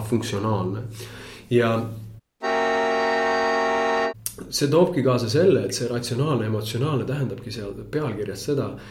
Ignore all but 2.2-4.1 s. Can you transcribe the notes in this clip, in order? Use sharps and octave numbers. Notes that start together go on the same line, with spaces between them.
A#3 C#4 F#4 G4 E5 A#5